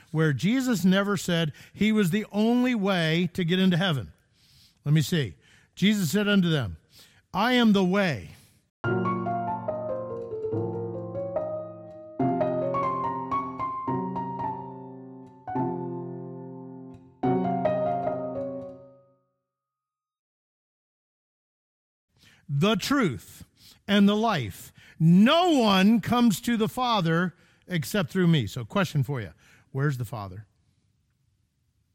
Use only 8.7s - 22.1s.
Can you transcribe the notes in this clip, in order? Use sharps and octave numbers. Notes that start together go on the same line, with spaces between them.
A#2 F#3 F6
C#6
F5
A5
D#5
C5
A#4
A4
A4
A2 F3 A#4
A#4
C5
C#5
D#5
C3 F3 F5
D#5
C#5
C#6
C6
A#5
C#6
C6
C3 F#3 A#5
A#5
A#5
A5
F#5
C3 F3 A5
C3 F#3 F#5
F5
D#5
F5
F5
D#5
C#5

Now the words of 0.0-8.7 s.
where Jesus never said he was the only way to get into heaven. Let me see. Jesus said unto them, I am the way,